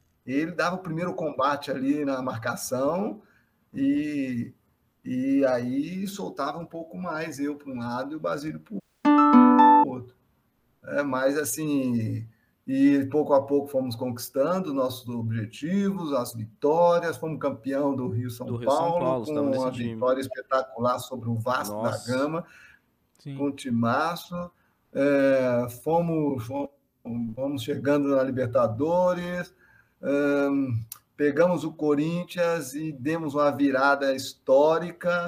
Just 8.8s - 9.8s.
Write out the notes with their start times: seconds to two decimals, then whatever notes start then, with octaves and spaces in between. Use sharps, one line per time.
9.05 D4
9.18 E6
9.33 B3
9.59 A5